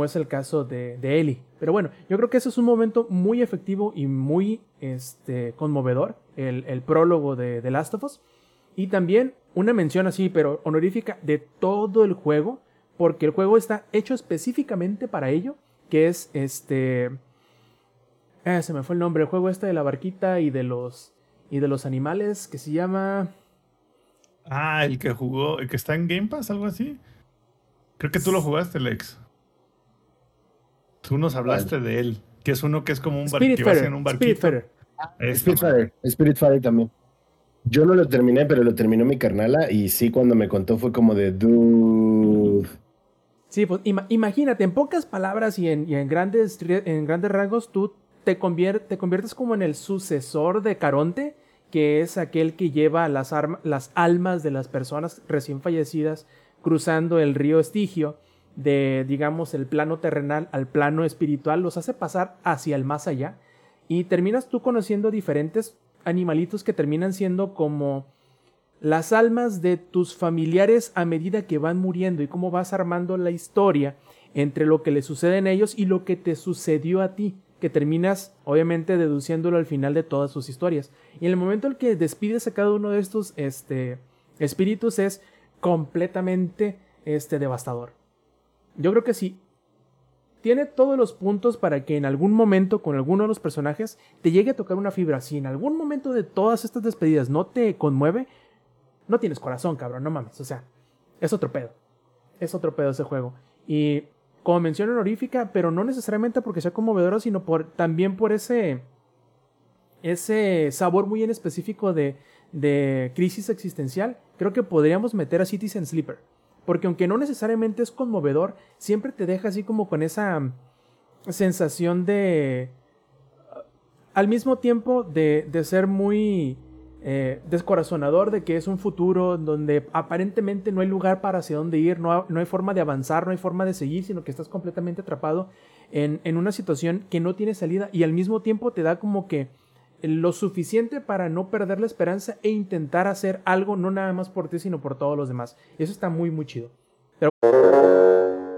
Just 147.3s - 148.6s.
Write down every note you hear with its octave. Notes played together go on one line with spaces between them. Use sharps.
A#2
C3
F#2
C#3
F#2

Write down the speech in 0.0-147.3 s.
es el caso de, de, Ellie. Pero bueno, yo creo que ese es un momento muy efectivo y muy este, conmovedor, el, el prólogo de The Last of Us. Y también una mención así, pero honorífica, de todo el juego porque el juego está hecho específicamente para ello, que es este... Eh, se me fue el nombre, el juego este de la barquita y de los, y de los animales, que se llama... Ah, el que jugó, el que está en Game Pass, algo así. Creo que tú lo jugaste, Lex. Tú nos hablaste de él, que es uno que es como un barquito. en un barquito. Spiritfarer. Spiritfarer. Spiritfarer también. Yo no lo terminé, pero lo terminó mi carnala y sí, cuando me contó fue como de... Dude. Sí, pues imagínate, en pocas palabras y en, grandes, en grandes tú te, te, conviertes como en el sucesor de Caronte, que es aquel que lleva las, las almas de las personas recién fallecidas cruzando el río Estigio de, digamos, el plano terrenal al plano espiritual, los hace pasar hacia el más allá y terminas tú conociendo diferentes animalitos que terminan siendo como las almas de tus familiares a medida que van muriendo y cómo vas armando la historia entre lo que le sucede en ellos y lo que te sucedió a ti, que terminas obviamente deduciéndolo al final de todas sus historias. Y en el momento en que despides a cada uno de estos este, espíritus es completamente este, devastador. Yo creo que sí. Tiene todos los puntos para que en algún momento con alguno de los personajes te llegue a tocar una fibra. Si en algún momento de todas estas despedidas no te conmueve, no tienes corazón, cabrón, no mames. O sea, es otro pedo. Es otro pedo ese juego. Y como mención honorífica, pero no necesariamente porque sea conmovedora, sino por, también por ese, ese sabor muy en específico de, de crisis existencial, creo que podríamos meter a Citizen Sleeper. Porque aunque no necesariamente es conmovedor, siempre te deja así como con esa sensación de... Al mismo tiempo de, de ser muy eh, descorazonador de que es un futuro donde aparentemente no hay lugar para hacia dónde ir, no, hay forma de avanzar, no hay forma de seguir, sino que estás completamente atrapado en, en, una situación que no tiene salida y al mismo tiempo te da como que lo suficiente para no perder la esperanza e intentar hacer algo no nada más por ti, sino por todos los demás. Eso está muy, muy chido. Pero